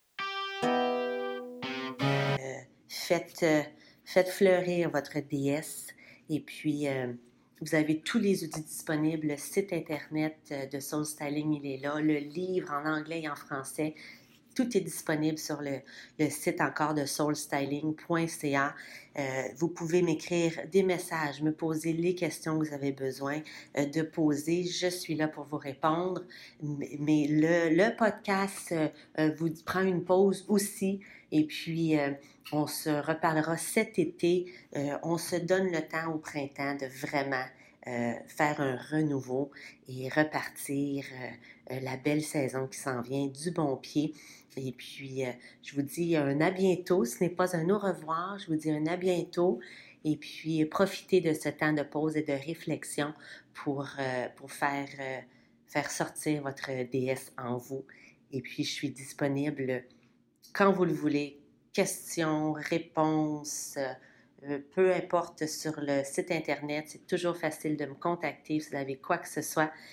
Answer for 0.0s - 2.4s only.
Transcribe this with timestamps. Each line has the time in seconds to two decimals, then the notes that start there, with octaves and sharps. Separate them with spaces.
0.20 G4
0.62 B3 E4 D#5
1.63 C3
2.01 C#3 G3 C#4 D#4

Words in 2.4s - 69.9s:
faites, faites fleurir votre déesse. Et puis, vous avez tous les outils disponibles, le site internet euh, de Soul Styling, il est là, le livre en anglais et en français. Tout est disponible sur le, site encore de soulstyling.ca. Euh, vous pouvez m'écrire des messages, me poser les questions que vous avez besoin euh, de poser. Je suis là pour vous répondre. Mais le, le podcast vous prend une pause aussi. Et puis, on se reparlera cet été. on se donne le temps au printemps de vraiment euh, faire un renouveau et repartir euh, la belle saison qui s'en vient du bon pied. Et puis, je vous dis un à bientôt. Ce n'est pas un au revoir, je vous dis un à bientôt. Et puis, profitez de ce temps de pause et de réflexion pour, pour faire, faire sortir votre déesse en vous. Et puis, je suis disponible quand vous le voulez. Questions, réponses, euh, peu importe sur le site Internet, c'est toujours facile de me contacter si vous avez quoi que ce soit.